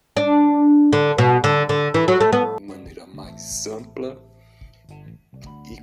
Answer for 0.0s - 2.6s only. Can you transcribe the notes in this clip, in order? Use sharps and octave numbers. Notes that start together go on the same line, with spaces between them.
D4
D3
B2
D3
D3
E3
F#3
A3
B3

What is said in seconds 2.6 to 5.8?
maneira mais ampla e